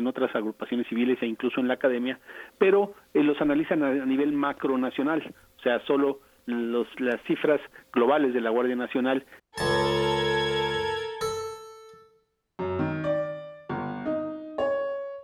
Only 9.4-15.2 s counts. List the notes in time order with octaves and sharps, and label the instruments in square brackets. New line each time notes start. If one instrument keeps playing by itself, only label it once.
[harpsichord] C#2 A5 [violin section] A4 A#4 G#6
[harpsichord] A4
[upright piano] F#2
D#3
D5
G1
D#4
C#5